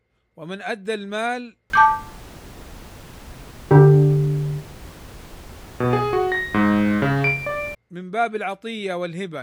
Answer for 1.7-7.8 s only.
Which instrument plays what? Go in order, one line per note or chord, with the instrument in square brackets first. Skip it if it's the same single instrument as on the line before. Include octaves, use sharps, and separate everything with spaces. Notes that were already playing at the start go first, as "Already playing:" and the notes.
[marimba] A5 D6 G6
[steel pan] D3 G4
[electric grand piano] B2
G#4
F#4
A#6
G#2
C#3
D7
D5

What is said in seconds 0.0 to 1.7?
ومن أدى المال